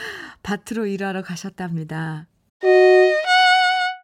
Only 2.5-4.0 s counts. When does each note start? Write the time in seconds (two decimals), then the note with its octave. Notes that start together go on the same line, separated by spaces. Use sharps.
2.64 F#4 D#5
3.27 F#5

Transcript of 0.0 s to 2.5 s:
밭으로 일하러 가셨답니다.